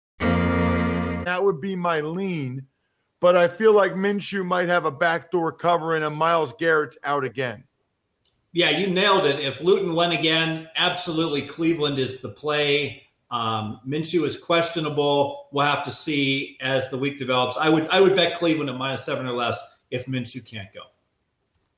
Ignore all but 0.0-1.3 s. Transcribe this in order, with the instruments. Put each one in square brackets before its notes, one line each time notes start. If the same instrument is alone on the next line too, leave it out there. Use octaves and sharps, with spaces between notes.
[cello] F2 A#3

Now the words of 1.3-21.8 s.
That would be my lean but I feel like Minshew might have a backdoor cover and a Myles Garrett's out again. Yeah, you nailed it. If Luton went again, absolutely Cleveland is the play. Um, Minshew is questionable. We'll have to see as the week develops. I would I would bet Cleveland at minus seven or less if Minshew can't go.